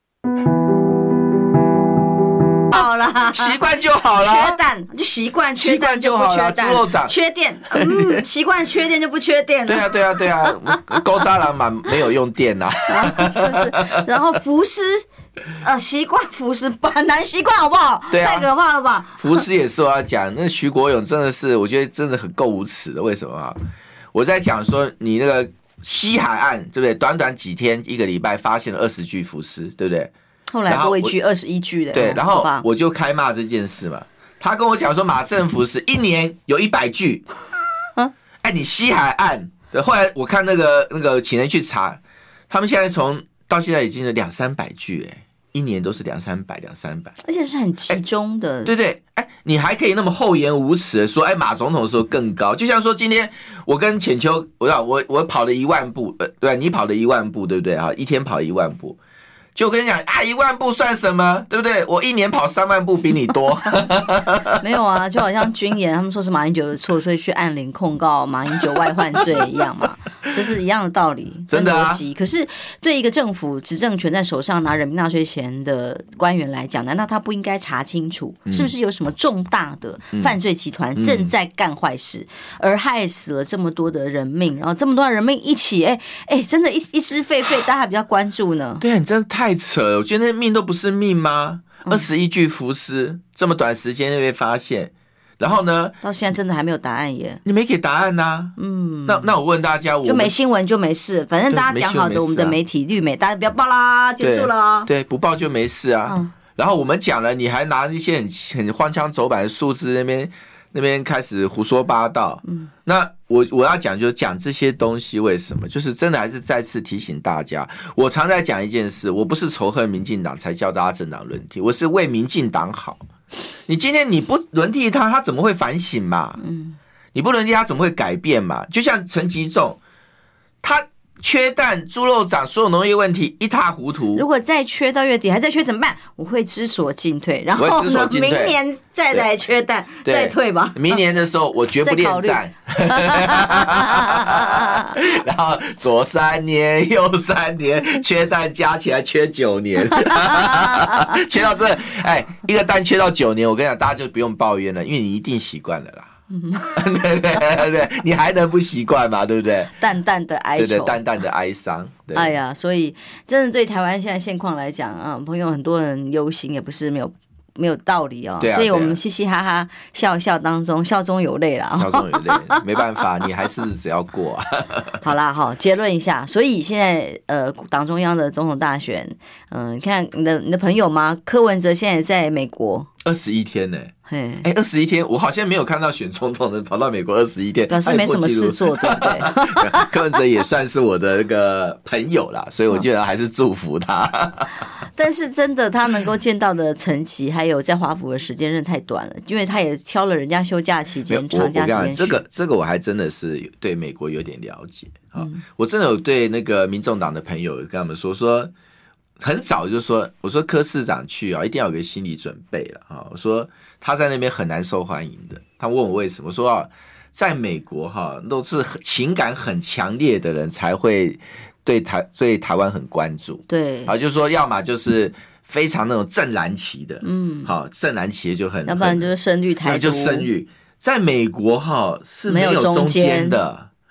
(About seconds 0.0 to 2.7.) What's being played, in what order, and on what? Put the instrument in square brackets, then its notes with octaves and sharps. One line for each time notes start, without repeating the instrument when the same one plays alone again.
[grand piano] B3
E3
G3
B3
B3
G3
E3
G3
E3
G3
E3